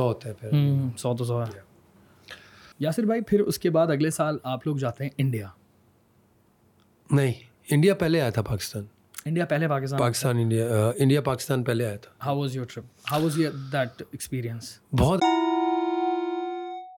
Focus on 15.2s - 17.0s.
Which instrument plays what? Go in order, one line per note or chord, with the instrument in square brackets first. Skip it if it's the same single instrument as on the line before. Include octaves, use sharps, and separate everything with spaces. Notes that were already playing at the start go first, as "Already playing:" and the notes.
[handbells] E4 A#5 [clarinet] F4 [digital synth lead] F#5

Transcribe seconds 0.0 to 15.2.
ہوتا ہے پھر. سو تو سو ہے. یاسر بھائی پھر اس کے بعد اگلے سال آپ لوگ جاتے ہیں انڈیا نہیں انڈیا پہلے آیا تھا پاکستان انڈیا پہلے پاکستان پاکستان انڈیا انڈیا پاکستان پہلے آیا تھا. How was your trip how was your that experience بہت